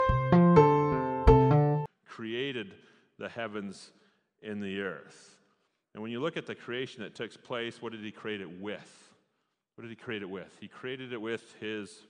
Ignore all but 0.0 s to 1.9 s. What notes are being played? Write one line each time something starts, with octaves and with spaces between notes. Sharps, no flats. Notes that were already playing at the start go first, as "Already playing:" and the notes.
Already playing: C5
C3
F3
D3 A4
C3
C3 A4
D3